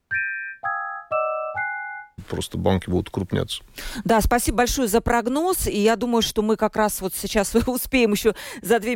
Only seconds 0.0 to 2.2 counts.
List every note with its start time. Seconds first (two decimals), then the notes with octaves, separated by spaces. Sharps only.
0.11 G6 A6 A#6 D7 D#7
0.63 F5 G5 G#5 D#6 E6 G#6
1.11 D5 D#5 F#5 D6 E6 E7
1.54 G5 G#5 F#6 C7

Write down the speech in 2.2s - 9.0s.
просто банки будут крупняться. Да, спасибо большое за прогноз, и я думаю, что мы как раз вот сейчас успеем еще за две